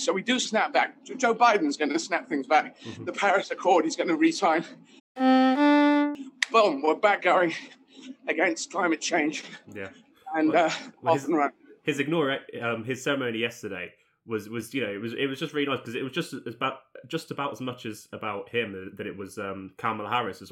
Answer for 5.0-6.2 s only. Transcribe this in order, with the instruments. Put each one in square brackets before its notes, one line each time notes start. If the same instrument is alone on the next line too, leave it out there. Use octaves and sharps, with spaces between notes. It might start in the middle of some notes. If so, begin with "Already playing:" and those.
[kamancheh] C4
D4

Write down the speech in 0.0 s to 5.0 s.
So we do snap back. Joe Biden's going to snap things back. Mm-hmm. The Paris Accord, he's going to resign.